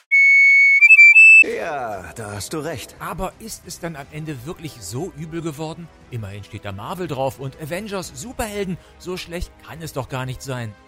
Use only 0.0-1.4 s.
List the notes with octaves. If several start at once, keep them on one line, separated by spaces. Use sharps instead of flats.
C#7
D7
E7
D7
E7